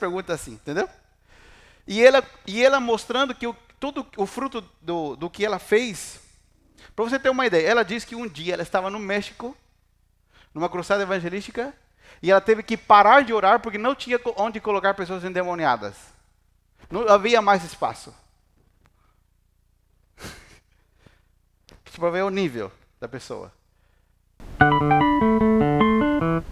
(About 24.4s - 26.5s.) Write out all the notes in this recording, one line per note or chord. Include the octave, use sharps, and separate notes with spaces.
D3 F#5
B5
D3
G5
D4 B5
A3
A3
D3
A3 C6
D4
E3